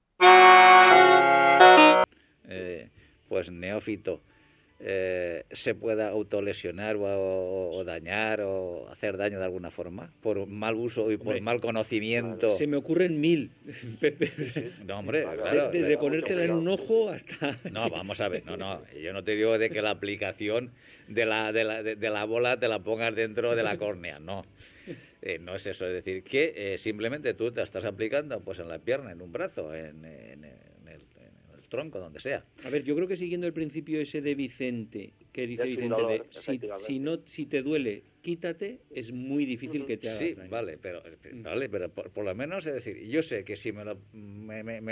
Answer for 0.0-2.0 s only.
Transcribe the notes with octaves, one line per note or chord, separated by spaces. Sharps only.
A#2 F#3 F#4
C#3 F3
B2 F#3 F#4
D#4